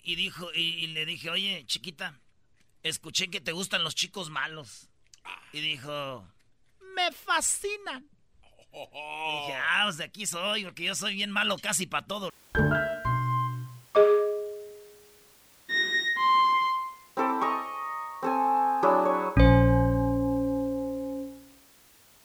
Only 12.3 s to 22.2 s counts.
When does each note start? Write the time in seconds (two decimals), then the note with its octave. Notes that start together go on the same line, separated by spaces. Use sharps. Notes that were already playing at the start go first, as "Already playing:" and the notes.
12.55 D2 A#3 D4 A4 G6
12.71 E5 F6 G6
13.05 B2 D4 C6
13.95 G#4 D#5 D6
15.71 A#6
16.18 C6
17.17 C4 E4 A4 D6
17.41 D#5 A#5 C#6
18.23 C4 A4 G#5
18.83 F#3 D4 E4 G#4
19.05 C#5
19.37 A#1 C#4 C5